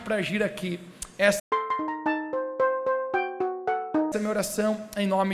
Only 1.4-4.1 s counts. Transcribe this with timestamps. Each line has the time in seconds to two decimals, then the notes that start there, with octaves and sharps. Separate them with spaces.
1.52 A4 C6
1.70 C6
1.79 D#4
1.88 A#5
2.06 D#4 A5
2.33 C5
2.60 C5
2.87 C5
3.14 F#4 G5
3.40 F#4
3.67 A4 F#5
3.94 D#4